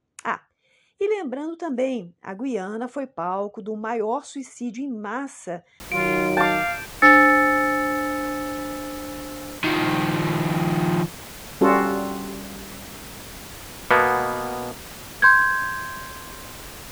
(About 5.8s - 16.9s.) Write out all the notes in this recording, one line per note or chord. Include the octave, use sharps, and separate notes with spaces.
D#3 F#3 F4 D7
F5 A5 D6 G6
D4 C5 G#5 E6 A6 C#7
D#3 F3
G3 C#4 F4 F#4 A4
B2 A#3 B3
C6 G6 G#6